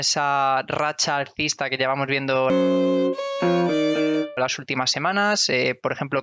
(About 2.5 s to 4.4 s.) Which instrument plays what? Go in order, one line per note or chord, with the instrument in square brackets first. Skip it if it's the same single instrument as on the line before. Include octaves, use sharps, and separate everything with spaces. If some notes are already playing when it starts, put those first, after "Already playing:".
Already playing: [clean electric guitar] F#2 F#3 [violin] C5
[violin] C#5
[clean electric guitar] F2 F3
[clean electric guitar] D#3 [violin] D5
[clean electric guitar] D#3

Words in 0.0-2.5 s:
esa racha alcista que llevamos viendo